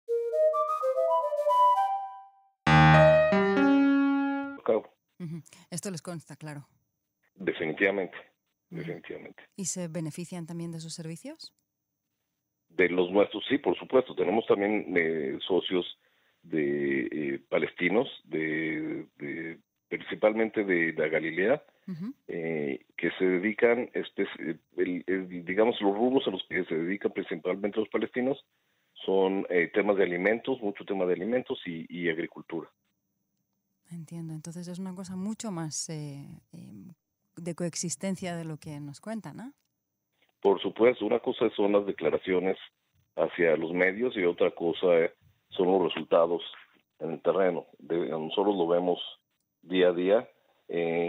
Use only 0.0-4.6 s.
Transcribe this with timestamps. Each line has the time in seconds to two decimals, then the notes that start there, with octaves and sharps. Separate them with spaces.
0.09 A#4
0.33 D#5
0.53 D6
0.68 D#6
0.83 C5
0.96 E5
1.09 B5
1.22 D5
1.37 D5
1.49 B5
1.76 G5
2.67 D#2
2.94 D#5
3.32 G3
3.57 C#4